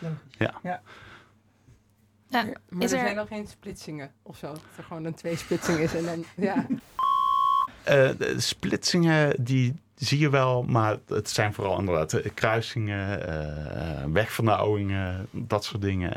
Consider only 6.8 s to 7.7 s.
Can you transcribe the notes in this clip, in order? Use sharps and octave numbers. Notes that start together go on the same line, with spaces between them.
C6 C#6